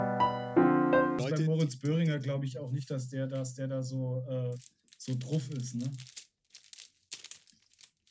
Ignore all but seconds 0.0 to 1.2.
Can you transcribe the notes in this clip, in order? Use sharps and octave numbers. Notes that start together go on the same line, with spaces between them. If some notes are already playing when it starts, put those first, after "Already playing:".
Already playing: B2 G3 B3
B5
D3 F3 C4
C5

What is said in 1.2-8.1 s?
Also bei Moritz Böhringer glaube ich auch nicht, dass der, dass der da so, äh, so drauf ist, ne?